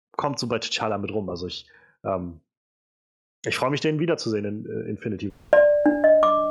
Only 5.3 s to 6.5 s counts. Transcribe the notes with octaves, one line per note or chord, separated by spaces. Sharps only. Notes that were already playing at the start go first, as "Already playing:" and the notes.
D5
D4
D#5
D6